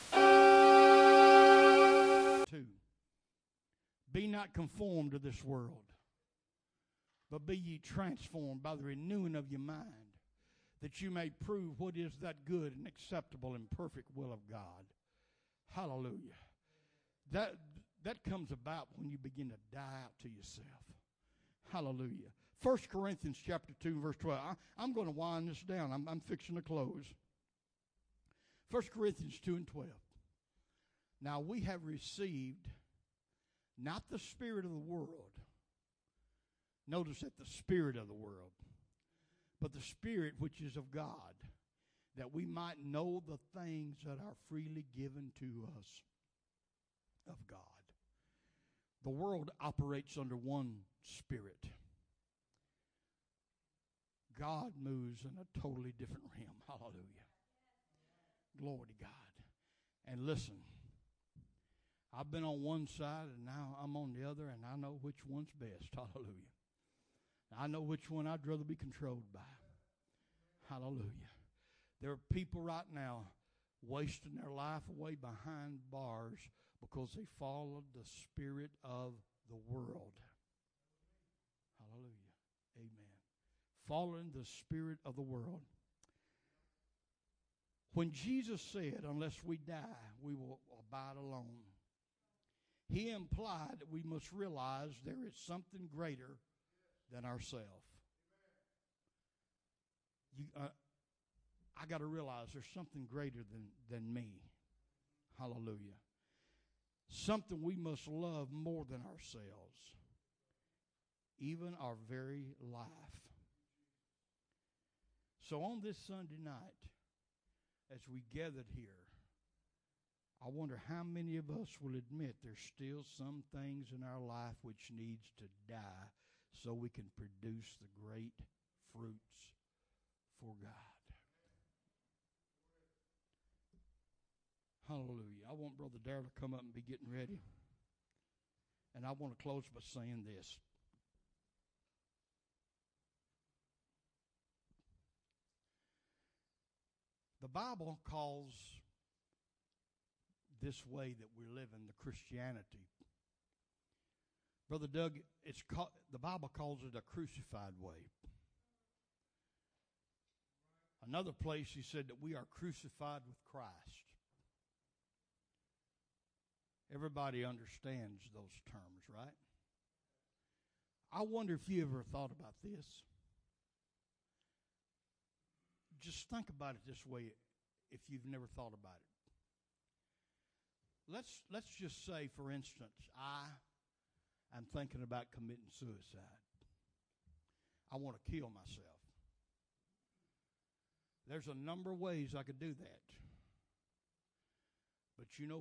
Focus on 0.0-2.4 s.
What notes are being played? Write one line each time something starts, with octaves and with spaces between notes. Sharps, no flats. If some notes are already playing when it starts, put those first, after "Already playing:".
C#4 G4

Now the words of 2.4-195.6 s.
2. Be not conformed to this world, but be ye transformed by the renewing of your mind that you may prove what is that good and acceptable and perfect will of God. Hallelujah. That that comes about when you begin to die out to yourself. Hallelujah. 1 Corinthians chapter 2, verse 12. I, am going to wind this down. I'm, I'm fixing to close. 1 Corinthians 2 and 12. Now we have received not the spirit of the world. Notice that the spirit of the world but the Spirit which is of God, that we might know the things that are freely given to us of God. The world operates under one Spirit. God moves in a totally different realm. Hallelujah. Glory to God. And listen, I've been on one side and now I'm on the other, and I know which one's best. Hallelujah. I know which one I'd rather be controlled by. Hallelujah. There are people right now wasting their life away behind bars because they followed the spirit of the world. Hallelujah. Amen. Following the spirit of the world. When Jesus said, Unless we die, we will abide alone, he implied that we must realize there is something greater than ourselves. You, uh, I got to realize there's something greater than, than me. Hallelujah. Something we must love more than ourselves, even our very life. So on this Sunday night, as we gathered here, I wonder how many of us will admit there's still some things in our life which needs to die so we can produce the great fruits for God. Hallelujah. I want Brother Darrell to come up and be getting ready. And I want to close by saying this. The Bible calls this way that we live in the Christianity. Brother Doug, it's called, the Bible calls it a crucified way. Another place he said that we are crucified with Christ. Everybody understands those terms, right? I wonder if you ever thought about this. Just think about it this way if you've never thought about it. Let's let's just say for instance, I am thinking about committing suicide. I want to kill myself. There's a number of ways I could do that. But you know